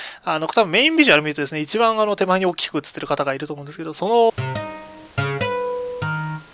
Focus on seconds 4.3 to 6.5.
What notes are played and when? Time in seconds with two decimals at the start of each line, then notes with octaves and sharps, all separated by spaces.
4.38 C3
4.55 D#4
5.18 C#3
5.41 B4
6.02 D#3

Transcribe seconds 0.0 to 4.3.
あの、多分メインビジュアル見るとですね、一番あの手前に大きく映ってる方がいると思うんですけど、そ